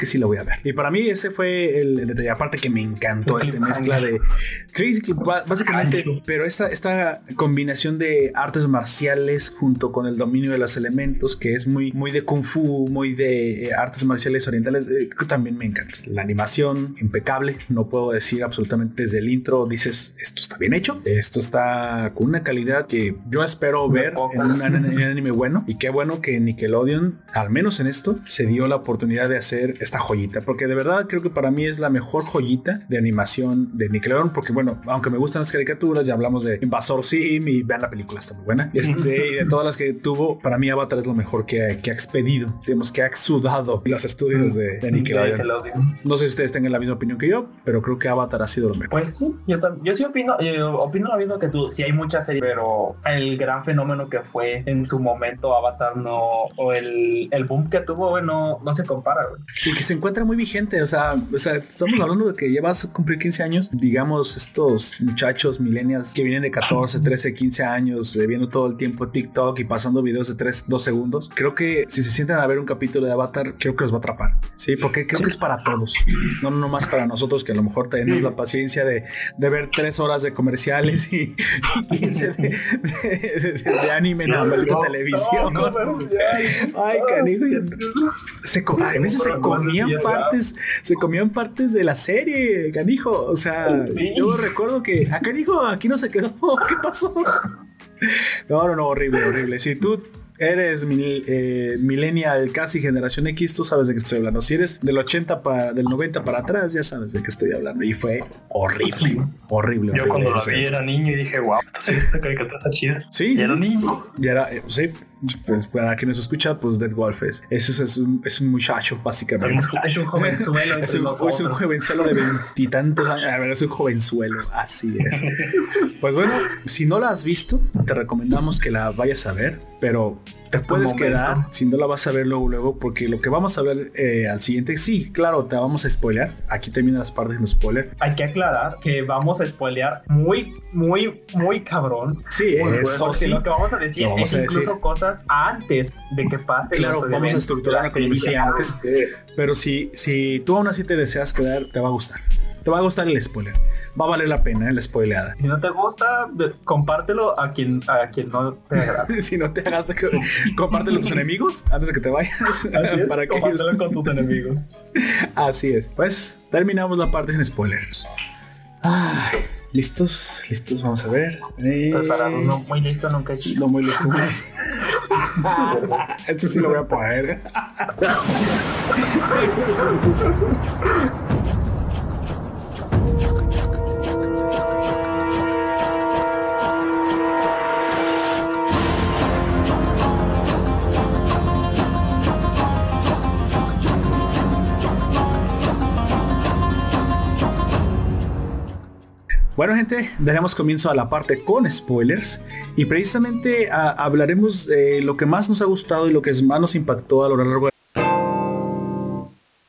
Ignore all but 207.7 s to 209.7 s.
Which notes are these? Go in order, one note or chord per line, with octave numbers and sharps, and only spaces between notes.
C2 G2 D#3 F3 C5 A5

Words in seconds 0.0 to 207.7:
que sí la voy a ver. Y para mí ese fue el, detalle, aparte que me encantó esta mezcla de, básicamente, pero esta, esta combinación de artes marciales junto con el dominio de los elementos, que es muy, muy de kung fu, muy de eh, artes marciales orientales, eh, también me encanta. La animación impecable, no puedo decir absolutamente desde el intro, dices, esto está bien hecho, esto está con una calidad que yo espero ver en un, anime bueno y qué bueno que Nickelodeon, al menos en esto, se dio la oportunidad de hacer esta joyita, porque de verdad creo que para mí es la mejor joyita de animación de Nickelodeon, porque bueno, aunque me gustan las caricaturas, ya hablamos de Invasor Sim y vean la película, está muy buena. Este, y de todas las que tuvo, para mí Avatar es lo mejor que, que ha expedido, digamos que ha exudado los estudios de, Nickelodeon. No sé si ustedes tengan la misma opinión que yo, pero creo que Avatar ha sido lo mejor. Pues sí, yo, yo sí opino, yo opino lo mismo que tú. Sí hay muchas series, pero el gran fenómeno que fue en su momento Avatar no, o el, el boom que tuvo, bueno, no se compara. Y que se encuentra muy vigente, o sea, o sea, estamos hablando de que ya vas a cumplir 15 años, digamos, estos muchachos millennials que vienen de 14, 13, 15 años, eh, viendo todo el tiempo TikTok y pasando videos de 3, 2 segundos. Creo que si se sienten a ver un capítulo de Avatar, creo que los va a atrapar. Sí, porque creo que es para todos, no no más para nosotros que a lo mejor tenemos la paciencia de, de ver 3 horas de comerciales y, 15 de, de, anime en la televisión. Ay, canijo. Se, a veces se comían partes, se comían partes de la serie, canijo. O sea, yo recuerdo que acá dijo, aquí no se quedó. ¿Qué pasó? No, no, no, horrible, horrible. Si tú eres eh, millennial, casi generación X, tú sabes de qué estoy hablando. Si eres del 80 para, del 90 para atrás, ya sabes de qué estoy hablando. Y fue horrible, horrible. Yo cuando la vi era niño y dije, wow, esta, esta caricatura está chida. Sí, y era niño. Ya era, eh, sí, pues para quien nos escucha, pues Dead Wolf es. Ese es un, es un muchacho, básicamente. Es un jovenzuelo. es, un, es un jovenzuelo de veintitantos años. A ver, es un jovenzuelo. Así es. pues bueno, si no la has visto, te recomendamos que la vayas a ver, pero te puedes quedar si no la vas a ver luego, luego, porque lo que vamos a ver eh, al siguiente, sí, claro, te vamos a spoilear. Aquí terminan las partes en spoiler. Hay que aclarar que vamos a spoilear muy, muy, muy cabrón. Sí, eso sí. Lo que vamos a decir es incluso cosas antes de que pase. Claro, vamos a estructurar la cronología antes. Pero si, si tú aún así te deseas quedar, te va a gustar. Te va a gustar el spoiler. Va a valer la pena el spoileada. Si no te gusta, compártelo a quien, a quien no te agrade. si no te hagas, compártelo a tus enemigos antes de que te vayas. para que compártelo con tus enemigos. Así es. Pues terminamos la parte sin spoilers. Ay. ¿Listos? ¿Listos? Vamos a ver. Eh... Preparado, no muy listo nunca he sido. No muy listo. Este sí lo voy a poner. Bueno gente, daremos comienzo a la parte con spoilers y precisamente ah, hablaremos de lo que más nos ha gustado y lo que más nos impactó a lo largo